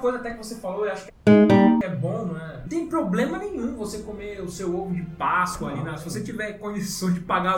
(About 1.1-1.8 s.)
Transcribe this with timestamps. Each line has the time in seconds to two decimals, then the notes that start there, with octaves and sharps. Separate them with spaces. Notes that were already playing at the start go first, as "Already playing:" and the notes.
1.27 G#3 D#4
1.50 G3 A#3